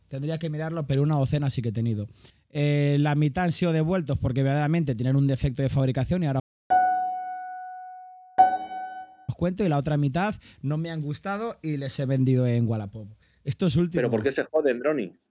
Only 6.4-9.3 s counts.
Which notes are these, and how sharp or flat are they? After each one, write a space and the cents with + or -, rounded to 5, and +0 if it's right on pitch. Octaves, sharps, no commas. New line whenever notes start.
F#5 -5
F#5 +20